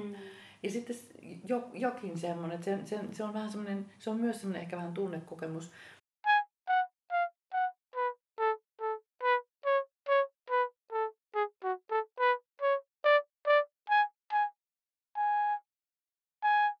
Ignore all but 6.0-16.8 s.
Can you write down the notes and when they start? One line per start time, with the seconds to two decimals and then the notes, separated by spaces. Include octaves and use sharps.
6.26 G#5
6.68 F#5
7.11 F5
7.53 F#5
7.96 B4
8.38 A4
8.80 A4
9.23 B4
9.65 C#5
10.08 C#5
10.50 B4
10.92 A4
11.35 G#4
11.64 F#4
11.91 A4
12.19 B4
12.62 C#5
13.04 D5
13.47 D5
13.90 G#5
14.32 G#5
15.16 G#5
16.43 G#5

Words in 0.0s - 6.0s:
Mm. Ja sitten jo, jokin semmoinen, se, se, se, on vähän semmoinen, se on myös semmoinen ehkä vähän tunnekokemus,